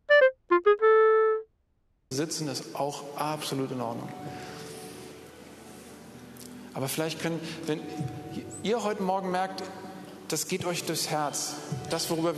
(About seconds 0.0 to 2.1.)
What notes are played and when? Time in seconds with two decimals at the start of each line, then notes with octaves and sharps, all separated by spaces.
0.10 D5
0.21 C5
0.51 F4
0.67 G#4
0.82 A4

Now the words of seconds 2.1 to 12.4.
sitzen, ist auch absolut in Ordnung. Aber vielleicht können, wenn ihr heute Morgen merkt, das geht euch durchs Herz. Das, worüber